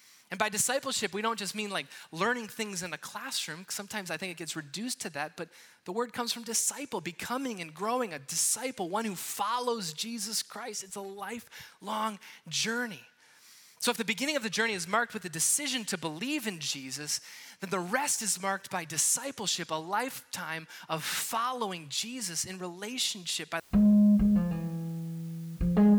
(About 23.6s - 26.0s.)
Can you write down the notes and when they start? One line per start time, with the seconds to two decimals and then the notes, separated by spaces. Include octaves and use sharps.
23.73 G#3
24.19 G#3
24.35 F3
24.51 E3
25.61 F3
25.77 G#3